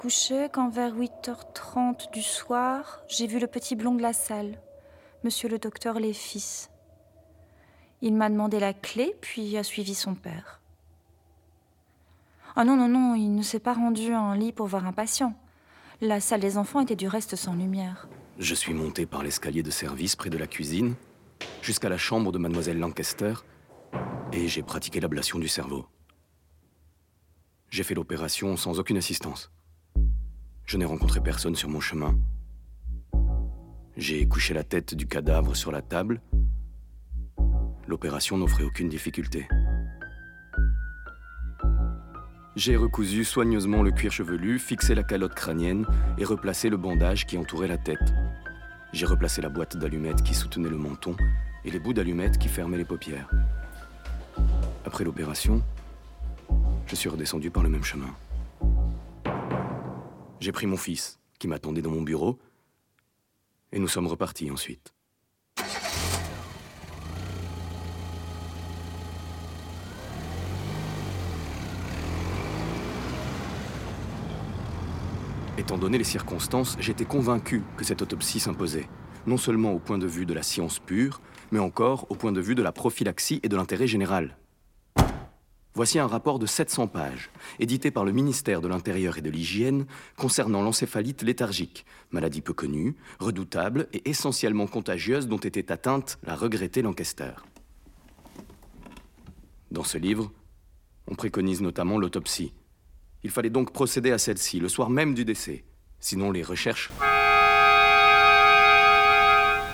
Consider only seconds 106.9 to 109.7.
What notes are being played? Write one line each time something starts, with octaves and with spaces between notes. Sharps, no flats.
G#4 F5 G5 C#6 D#6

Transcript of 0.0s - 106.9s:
couchée quand vers 8h30 du soir, j'ai vu le petit blond de la salle, monsieur le docteur Léfis. Il m'a demandé la clé, puis a suivi son père. Ah non, non, non, il ne s'est pas rendu en lit pour voir un patient. La salle des enfants était du reste sans lumière. Je suis monté par l'escalier de service près de la cuisine jusqu'à la chambre de mademoiselle Lancaster et j'ai pratiqué l'ablation du cerveau. J'ai fait l'opération sans aucune assistance. Je n'ai rencontré personne sur mon chemin. J'ai couché la tête du cadavre sur la table. L'opération n'offrait aucune difficulté. J'ai recousu soigneusement le cuir chevelu, fixé la calotte crânienne et replacé le bandage qui entourait la tête. J'ai replacé la boîte d'allumettes qui soutenait le menton et les bouts d'allumettes qui fermaient les paupières. Après l'opération, je suis redescendu par le même chemin. J'ai pris mon fils, qui m'attendait dans mon bureau, et nous sommes repartis ensuite. Étant donné les circonstances, j'étais convaincu que cette autopsie s'imposait, non seulement au point de vue de la science pure, mais encore au point de vue de la prophylaxie et de l'intérêt général. Voici un rapport de 700 pages, édité par le ministère de l'Intérieur et de l'Hygiène, concernant l'encéphalite léthargique, maladie peu connue, redoutable et essentiellement contagieuse dont était atteinte la regrettée Lancaster. Dans ce livre, on préconise notamment l'autopsie, il fallait donc procéder à celle-ci le soir même du décès. Sinon, les recherches